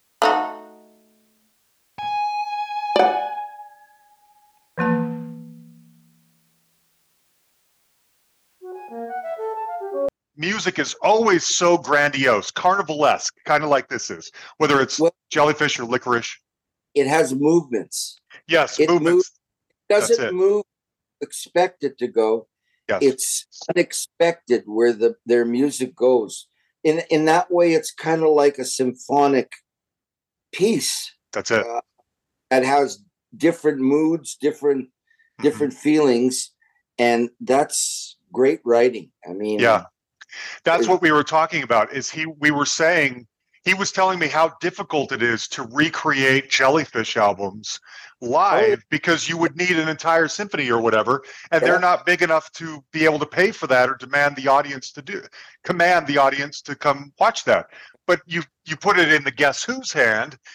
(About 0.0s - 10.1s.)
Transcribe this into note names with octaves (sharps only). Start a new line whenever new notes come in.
A3 D#4 F#4
G#5
D5 F#5
E3 F3 A#3 A5
F#4
G#5
A#3
F#5
E5
A4
A5
F5
G4
C#4